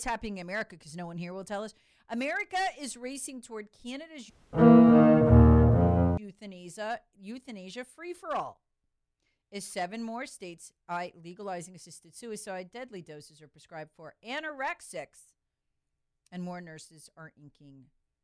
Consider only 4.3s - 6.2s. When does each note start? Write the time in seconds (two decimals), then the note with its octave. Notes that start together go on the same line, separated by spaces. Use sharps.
4.55 E3 A#3
4.92 D#3
5.26 D#2 A#2
5.73 F2